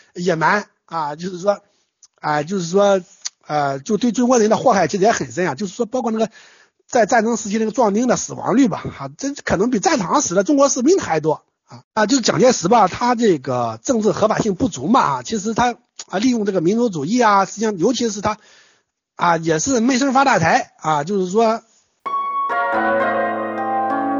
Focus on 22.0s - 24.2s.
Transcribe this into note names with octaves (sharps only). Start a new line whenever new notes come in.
C#6
A#4 C#5 F5
A2 B3 F#5
C5 D#5 F5
G5
C#4